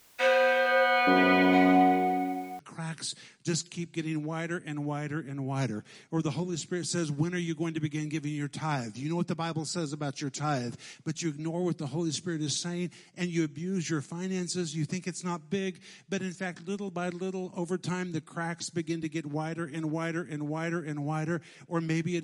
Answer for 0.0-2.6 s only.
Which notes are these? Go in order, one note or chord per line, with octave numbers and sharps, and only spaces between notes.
B3 C5
F#2
F#5